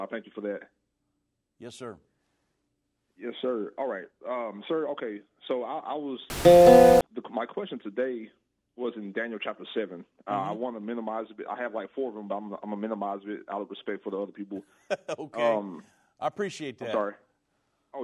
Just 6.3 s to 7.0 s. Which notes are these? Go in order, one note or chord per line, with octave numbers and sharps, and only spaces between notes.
F3
B3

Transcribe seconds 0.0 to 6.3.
I thank you for that. Yes, sir. Yes, sir. All right, um, sir. Okay, so I, I was